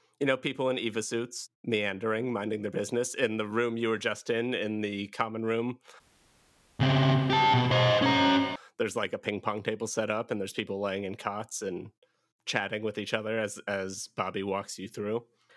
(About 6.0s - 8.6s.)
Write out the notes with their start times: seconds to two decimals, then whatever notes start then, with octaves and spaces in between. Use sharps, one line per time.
6.80 C#3 C4
7.30 G4 A5
7.54 B2
7.71 C5 D#5
8.02 C#4 A#5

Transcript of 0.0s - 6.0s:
You know, people in EVA suits meandering, minding their business. In the room you were just in, in the common room,